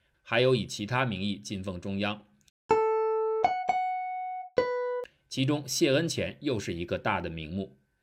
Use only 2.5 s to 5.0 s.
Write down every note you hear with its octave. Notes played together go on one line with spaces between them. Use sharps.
A4
F#5
F#5
B4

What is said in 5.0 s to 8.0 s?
其中谢恩钱又是一个大的名目。